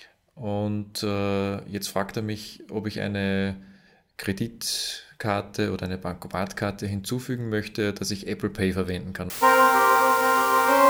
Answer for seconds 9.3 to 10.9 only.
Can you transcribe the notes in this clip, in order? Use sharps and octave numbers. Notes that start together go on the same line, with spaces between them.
C4 A#4
C4
G4
C4
C4
C4
G4
C4
C#4 C5